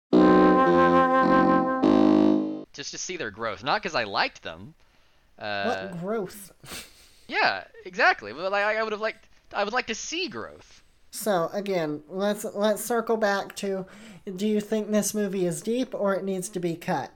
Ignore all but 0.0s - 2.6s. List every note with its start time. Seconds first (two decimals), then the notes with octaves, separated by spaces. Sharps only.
0.12 B1 C4
0.66 F2
1.21 F#1
1.82 G#1